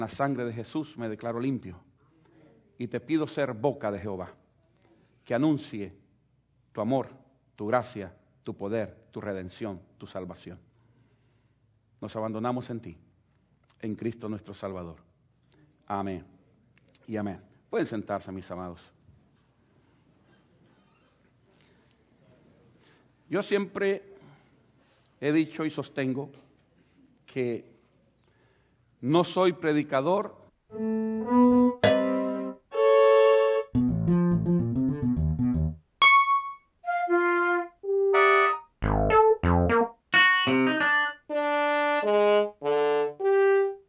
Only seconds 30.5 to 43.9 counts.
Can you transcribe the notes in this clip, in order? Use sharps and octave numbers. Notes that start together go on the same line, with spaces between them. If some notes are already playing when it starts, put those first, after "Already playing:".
A3
B3
G3 C4 B4 D#5
A4 C#5
B2
A1
F3
A1
F3
A#2
C3
D3
B2
D#2
B2
D#2
C#6
F5
F4
G4
D5 E5 F#5 A#5 D#6
G#1
A4
F2
A#3
F#4
C3
D#4
D4
D4
G#3
D3
G4